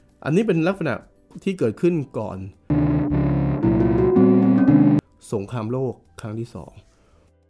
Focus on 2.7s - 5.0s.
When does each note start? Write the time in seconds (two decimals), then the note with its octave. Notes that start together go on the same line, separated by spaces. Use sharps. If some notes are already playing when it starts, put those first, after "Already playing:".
Already playing: D2 C3 D#3 D4
3.10 C#2 C#3 F3
3.63 C2 A#2 F#3 E4
3.80 F4
3.98 F#4
4.16 A#2 G3 B3 C4
4.43 C4
4.58 C#4
4.68 C3 D#3 G#3 D4